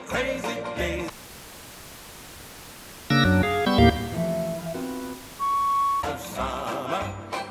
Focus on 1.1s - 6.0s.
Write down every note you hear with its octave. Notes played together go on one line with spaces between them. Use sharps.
C#3 A#3 D4 E6 A#6
F#2 F#3 D4
G#4 F5
G3 B3 C#6 E6 G6
D#2 A2 A#3 G4 F5 G6
C3 E3 F3 A3 C#4
E3 E5 F5
B3 C4 D#4 F4 F#4 B4
C#6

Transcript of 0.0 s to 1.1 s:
crazy days